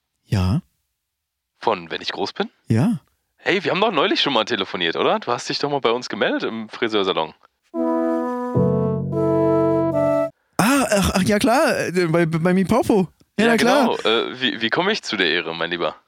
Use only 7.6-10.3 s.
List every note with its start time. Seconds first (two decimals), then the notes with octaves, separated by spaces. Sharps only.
7.75 B3 E4
8.55 F#1 A3 B4
9.13 E4 A4
9.92 D4 E5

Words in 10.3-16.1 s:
Ah, ach, ach ja klar, äh, bei, bei Mipopo. Ja, na klar. genau. Äh, wie wie komme ich zu der Ehre, mein Lieber?